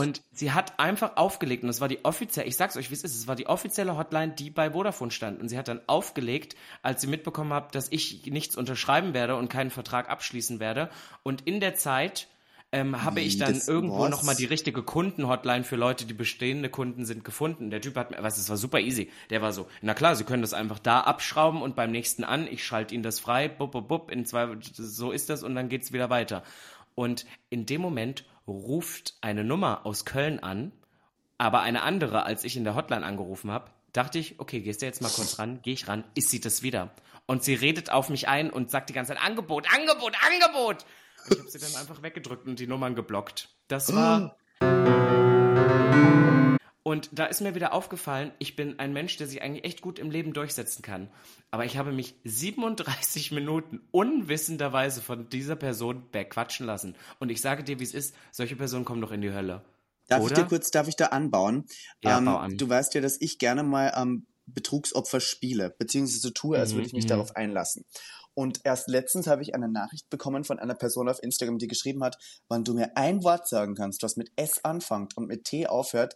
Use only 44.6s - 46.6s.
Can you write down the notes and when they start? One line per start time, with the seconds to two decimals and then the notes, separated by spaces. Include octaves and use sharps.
44.61 C3 F#3
44.85 B2 B3
45.08 B2 F#3
45.32 F#4
45.56 C3 G4
45.69 C3
45.79 C3 A3
45.92 D3
46.04 E3
46.27 C4